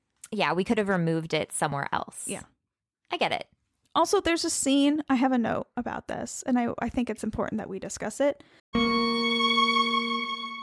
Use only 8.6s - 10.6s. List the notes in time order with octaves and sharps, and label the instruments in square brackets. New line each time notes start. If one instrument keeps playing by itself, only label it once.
[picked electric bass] A#3 [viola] C#6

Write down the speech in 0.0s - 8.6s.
Yeah, we could have removed it somewhere else. Yeah. I get it. Also, there's a scene, I have a note about this, and I, I think it's important that we discuss it.